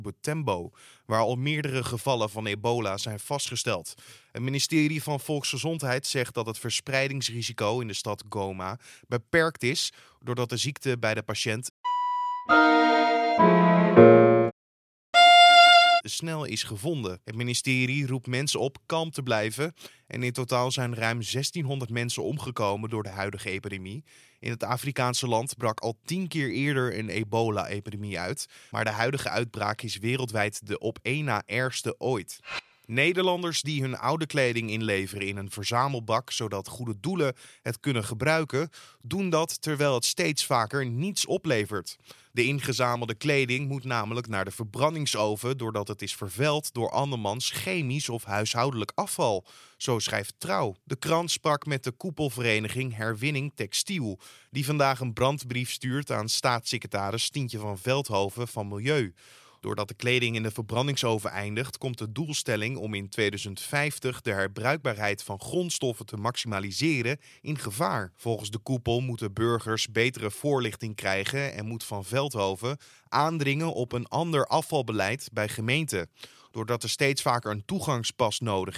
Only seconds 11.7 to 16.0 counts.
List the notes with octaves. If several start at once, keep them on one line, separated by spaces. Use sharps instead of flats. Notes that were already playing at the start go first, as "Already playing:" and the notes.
B5
B3 D#4 A#4 F5 D#6 F6
F3 G#3 A3 E4 B5
A#2 G#4 A#4 C#5
F5